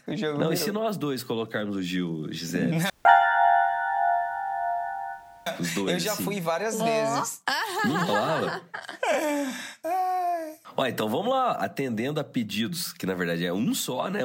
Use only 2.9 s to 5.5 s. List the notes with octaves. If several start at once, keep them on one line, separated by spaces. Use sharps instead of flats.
F5 G5 G#5 A#5 F#6 A6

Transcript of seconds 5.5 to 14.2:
Os dois, eu já assim? fui várias vezes. Não rolava? Ó, então vamos lá, atendendo a pedidos, que na verdade é um só, né?